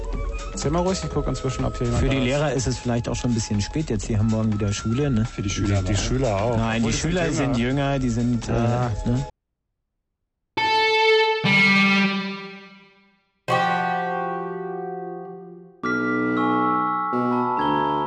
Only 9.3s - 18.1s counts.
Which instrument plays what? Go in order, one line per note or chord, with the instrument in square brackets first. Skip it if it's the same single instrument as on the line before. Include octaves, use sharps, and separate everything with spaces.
[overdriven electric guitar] A4
G3
[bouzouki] F3 F#4 G4
[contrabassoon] B1 [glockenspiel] D6 F6 B6
[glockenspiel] G#5 C#6 E6
[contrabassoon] B2
[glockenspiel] A5 B5
[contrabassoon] D2 [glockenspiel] A#5 G#6 G7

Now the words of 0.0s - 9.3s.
erzähl mal ruhig, ich gucke inzwischen, ob hier jemand Für die da ist. Lehrer ist es vielleicht auch schon ein bisschen spät. Jetzt, die haben morgen wieder Schule, ne? Für die Schüler Die- die aber. Schüler auch. Nein, Obwohl, die die sind Schüler jünger. sind jünger, die sind Ja. äh, ne?